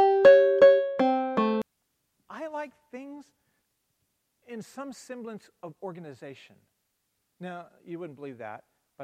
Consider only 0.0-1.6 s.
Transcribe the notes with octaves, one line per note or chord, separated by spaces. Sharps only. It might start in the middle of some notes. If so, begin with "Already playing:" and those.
Already playing: G4
C#5
C#5
C4
A3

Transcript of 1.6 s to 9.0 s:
I like things in some semblance of organization. Now, you wouldn't believe that by